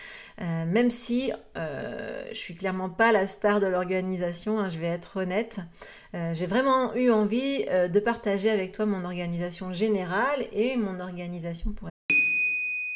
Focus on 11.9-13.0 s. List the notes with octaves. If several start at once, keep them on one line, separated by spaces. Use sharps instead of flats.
D#7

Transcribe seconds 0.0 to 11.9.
Euh, même si je suis clairement pas la star de l'organisation, hein, je vais être honnête, j'ai vraiment eu envie de partager avec toi mon organisation générale et mon organisation pour